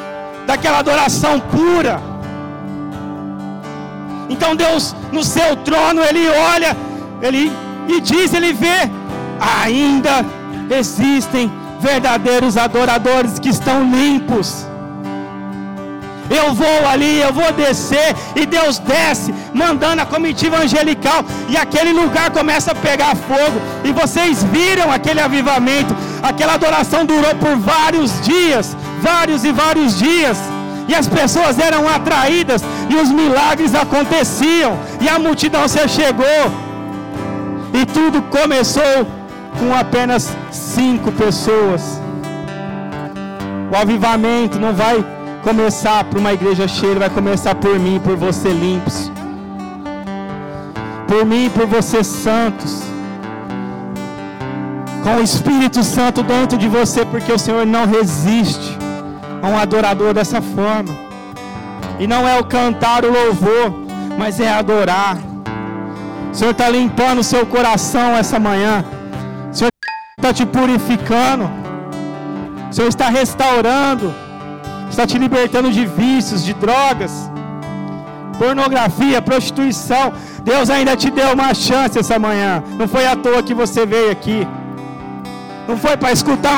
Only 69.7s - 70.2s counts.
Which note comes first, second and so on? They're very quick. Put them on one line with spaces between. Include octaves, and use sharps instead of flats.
G#6 A#6 A5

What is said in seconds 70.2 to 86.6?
está te purificando. O Senhor está restaurando. Está te libertando de vícios, de drogas, pornografia, prostituição. Deus ainda te deu uma chance essa manhã. Não foi à toa que você veio aqui. Não foi para escutar